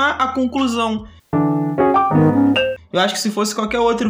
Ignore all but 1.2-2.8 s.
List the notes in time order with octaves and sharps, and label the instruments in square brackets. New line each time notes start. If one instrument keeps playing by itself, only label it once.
[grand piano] D3 E3 D4
C#4 F#4 G#4
G5 D6
[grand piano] G#2 B3 [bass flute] D#3
[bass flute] C#4
[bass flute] C5 [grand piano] G6 E7 F7